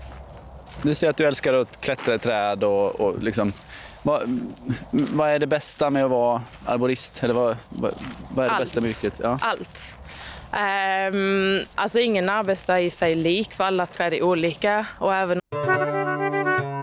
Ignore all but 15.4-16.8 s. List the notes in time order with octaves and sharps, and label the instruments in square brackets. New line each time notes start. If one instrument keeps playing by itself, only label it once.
[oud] D3
[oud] C#3 [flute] F#4
[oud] D3
[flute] F#4
A4
G4
F#4
G4
G4
F#4
[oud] C#3